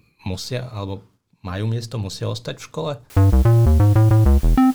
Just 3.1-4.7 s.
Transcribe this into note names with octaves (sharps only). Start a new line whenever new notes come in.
G2
C2
A#2
D#2
G#2
A2
A2
C#2
E1
C4